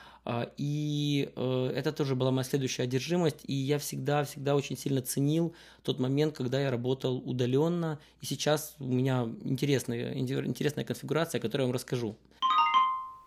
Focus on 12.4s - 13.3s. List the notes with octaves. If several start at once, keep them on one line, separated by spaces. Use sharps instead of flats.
C6
D#6
A#5
C7
C6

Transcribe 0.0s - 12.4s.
А, и э, это тоже была моя следующая одержимость, и я всегда-всегда очень сильно ценил тот момент, когда я работал удаленно, и сейчас у меня интересная, интересная конфигурация, о которой я вам расскажу.